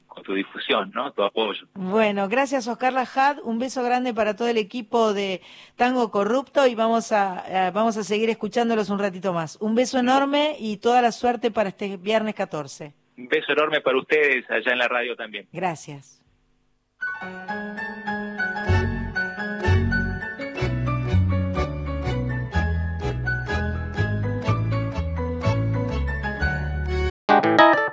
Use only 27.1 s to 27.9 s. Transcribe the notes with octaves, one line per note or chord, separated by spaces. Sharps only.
G#3 D4 F#4 G4
A2 E3 G4
E4 D#5 G#5 A#5
A4 D5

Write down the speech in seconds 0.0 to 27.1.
con tu difusión, ¿no? Tu apoyo. Bueno, gracias Oscar Lajad, un beso grande para todo el equipo de Tango Corrupto y vamos a, eh, vamos a seguir escuchándolos un ratito más. Un beso enorme y toda la suerte para este viernes 14. Un beso enorme para ustedes allá en la radio también. Gracias.